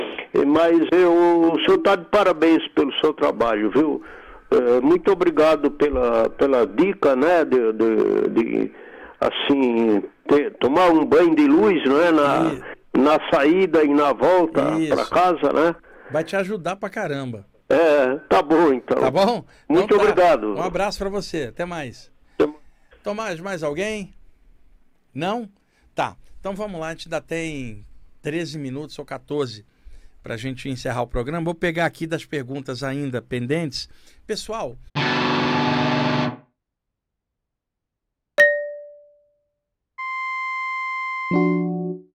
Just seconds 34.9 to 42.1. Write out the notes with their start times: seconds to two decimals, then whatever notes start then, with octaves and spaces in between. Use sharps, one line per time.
34.96 B2 D3
38.38 D5 A#6
39.99 C6
41.31 F3 D4 F#4